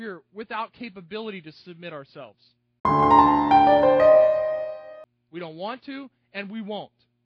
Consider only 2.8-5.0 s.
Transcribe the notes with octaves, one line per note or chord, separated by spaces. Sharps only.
D2 D3 C6
C6
A#5
A5
G5
D5
C5
D#5